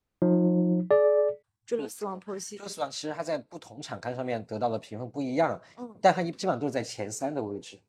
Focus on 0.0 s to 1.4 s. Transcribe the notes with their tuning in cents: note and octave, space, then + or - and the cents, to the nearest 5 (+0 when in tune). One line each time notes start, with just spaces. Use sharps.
F3 +35 D#4 +10
G#4 +35 D5 +0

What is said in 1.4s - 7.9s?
坠落死亡剖析。坠落死亡其实他在不同场刊上面得到的评分不一样，嗯，但他一基本上都是在前三的位置。